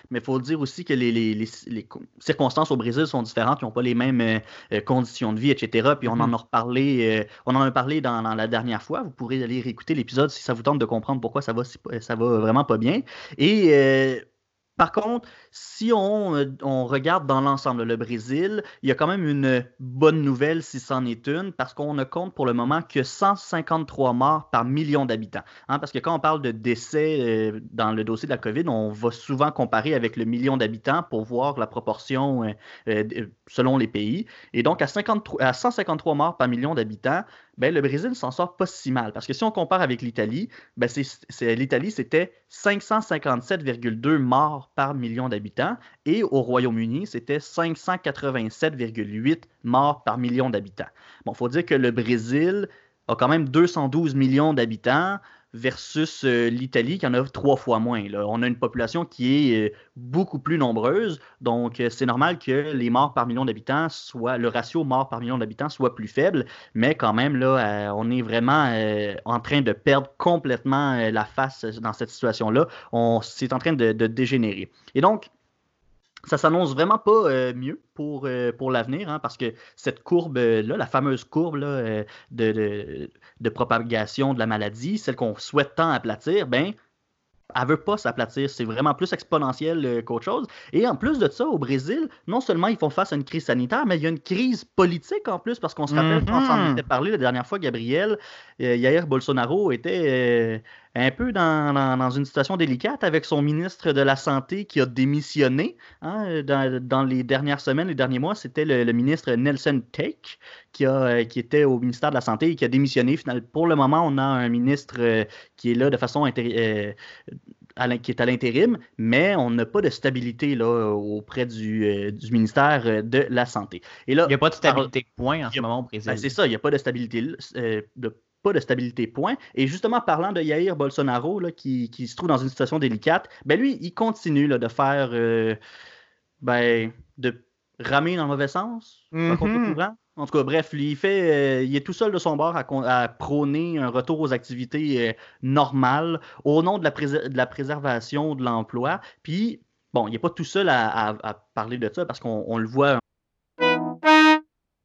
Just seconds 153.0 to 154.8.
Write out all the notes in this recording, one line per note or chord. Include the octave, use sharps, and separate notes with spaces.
E3 B3 D#4 B4
D#4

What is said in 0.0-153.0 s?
Mais il faut dire aussi que les, les, les, circonstances au Brésil sont différentes. Ils n'ont pas les mêmes euh, conditions de vie, etc. Puis on en mhm. a reparlé, on en a parlé dans, dans, la dernière fois. Vous pourrez aller réécouter l'épisode si ça vous tente de comprendre pourquoi ça va, ça va vraiment pas bien. Et par contre, si on, euh, on regarde dans l'ensemble le Brésil, il y a quand même une bonne nouvelle si c'en est une, parce qu'on ne compte pour le moment que 153 morts par million d'habitants. Hein, parce que quand on parle de décès euh, dans le dossier de la COVID, on va souvent comparer avec le million d'habitants pour voir la proportion euh, selon les pays. Et donc, à, 53, à 153 morts par million d'habitants, ben, le Brésil s'en sort pas si mal. Parce que si on compare avec l'Italie, ben, l'Italie, c'était 557,2 morts par million d'habitants. Et au Royaume-Uni, c'était 587,8 morts par million d'habitants. Bon, il faut dire que le Brésil a quand même 212 millions d'habitants versus euh, l'Italie qui en a trois fois moins. On a une population qui est euh, beaucoup plus nombreuse, donc euh, c'est normal que les morts par million d'habitants soient, le ratio morts par million d'habitants soit plus faible, mais quand même, là, on est vraiment en train de perdre complètement la face dans cette situation-là. C'est en train de, de dégénérer. Et donc, ça s'annonce vraiment pas euh, mieux pour, euh, pour l'avenir, hein, parce que cette courbe-là, la fameuse courbe euh, de, de, propagation de la maladie, celle qu'on souhaite tant aplatir, ben, elle veut pas s'aplatir. C'est vraiment plus exponentiel qu'autre chose. Et en plus de ça, au Brésil, non seulement ils font face à une crise sanitaire, mais il y a une crise politique en plus, parce qu'on se rappelle, quand on s'en mm-hmm. était parlé la dernière fois, Gabriel, Jair Bolsonaro était un peu dans, une situation délicate avec son ministre de la Santé qui a démissionné hein, dans, les dernières semaines, les derniers mois. C'était le, ministre Nelson Take qui, a, qui était au ministère de la Santé et qui a démissionné. Pour le moment, on a un ministre euh, qui est là de façon euh, qui est à l'intérim, mais on n'a pas de stabilité là, auprès du, euh, ministère de la Santé. Et là, il n'y a pas de stabilité, point, en ce moment au Brésil. Ben, c'est ça, il n'y a pas de stabilité de pas de stabilité, point. Et justement, parlant de Yair Bolsonaro, là, qui, se trouve dans une situation délicate, ben lui, il continue là, de faire, euh, ben, de ramer dans le mauvais sens, mm-hmm. En tout cas, bref, lui, il, fait, euh, il est tout seul de son bord à, prôner un retour aux activités euh, normales au nom de la, de la préservation de l'emploi. Puis, Bon, il n'est pas tout seul à, parler de ça parce qu'on le voit un